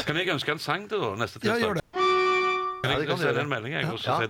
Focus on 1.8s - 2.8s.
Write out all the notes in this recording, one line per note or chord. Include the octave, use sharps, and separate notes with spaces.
F#4 D6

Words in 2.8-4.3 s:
Kan Ja, jeg det kan sende en melding, jeg, og så Ja.